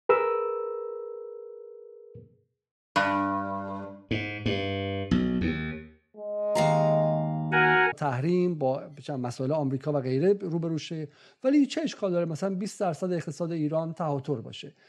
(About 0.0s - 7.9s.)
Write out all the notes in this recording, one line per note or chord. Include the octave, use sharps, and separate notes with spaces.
G#4 A#4 B4 E6
G2
G#2
G2
B1
D#2
G#3
D#2 F5 A#5
F#4 A#4 F#5 G#5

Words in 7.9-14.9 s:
تحریم با مسائل آمریکا و غیره روبروشه ولی چه اشکال داره؟ مثلا 20 درصد اقتصاد ایران تهاتر باشه.